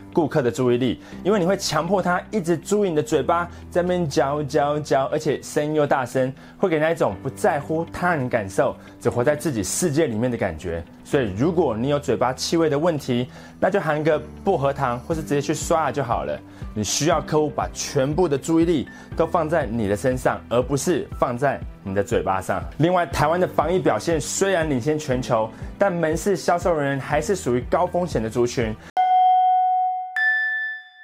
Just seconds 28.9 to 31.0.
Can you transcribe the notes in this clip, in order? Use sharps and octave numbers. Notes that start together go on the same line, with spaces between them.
F#5
A6